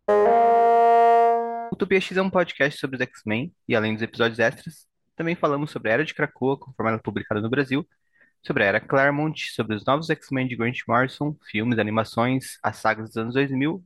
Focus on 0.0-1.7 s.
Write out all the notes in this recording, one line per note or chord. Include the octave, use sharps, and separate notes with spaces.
G#3
A#3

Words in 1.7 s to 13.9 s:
Utopia X é um podcast sobre os X-Men, e além dos episódios extras, também falamos sobre a Era de Krakoa, conforme ela é publicada no Brasil, sobre a Era Claremont, sobre os novos X-Men de Grant Morrison, filmes, animações, as sagas dos anos 2000